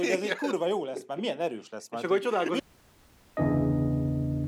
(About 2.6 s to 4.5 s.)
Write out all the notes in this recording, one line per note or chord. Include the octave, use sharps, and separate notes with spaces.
G1 E2 C#3 E3 D4 D#5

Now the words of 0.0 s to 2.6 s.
hogy ez egy kurva jó lesz már, milyen erős lesz már. És akkor csodálkozik,